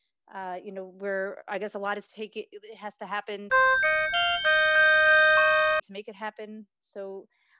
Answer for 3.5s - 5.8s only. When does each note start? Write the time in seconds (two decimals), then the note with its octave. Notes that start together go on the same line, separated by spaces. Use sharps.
3.51 C5 G6
3.83 D#5 C#7
4.13 F5 G7
4.45 D#5 G6
4.75 G6
5.07 G6
5.37 C#6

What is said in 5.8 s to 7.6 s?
to make it happen. So